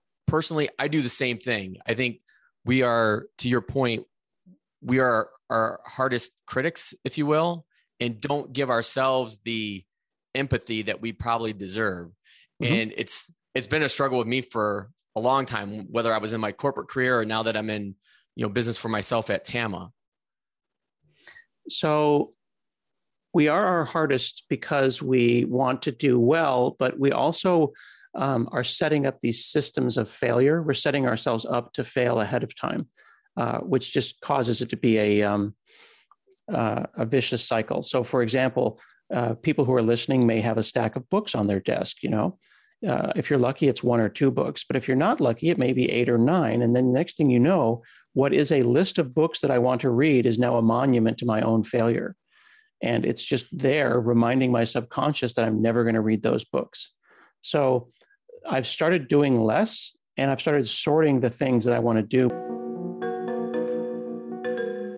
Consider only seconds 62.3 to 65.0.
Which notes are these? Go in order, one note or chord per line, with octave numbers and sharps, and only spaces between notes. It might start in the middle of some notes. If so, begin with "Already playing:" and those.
Already playing: F3 A#3 D#4 F#4 B4
A#3
F3
F#4 A#4
A#3 B4
D#4 B4
B4
A#3
A#3
F#4
B4
G#3 A#4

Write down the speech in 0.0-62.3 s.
personally, I do the same thing. I think we are, to your point, we are our hardest critics, if you will, and don't give ourselves the empathy that we probably deserve. Mm-hmm. And it's it's been a struggle with me for a long time, whether I was in my corporate career or now that I'm in, you know, business for myself at Tama. So we are our hardest because we want to do well, but we also um, are setting up these systems of failure. We're setting ourselves up to fail ahead of time, uh, which just causes it to be a um, uh, a vicious cycle. So, for example, uh, people who are listening may have a stack of books on their desk. You know, uh, if you're lucky, it's one or two books. But if you're not lucky, it may be eight or nine. And then the next thing you know, what is a list of books that I want to read is now a monument to my own failure. And it's just there reminding my subconscious that I'm never going to read those books. So I've started doing less and I've started sorting the things that I want to do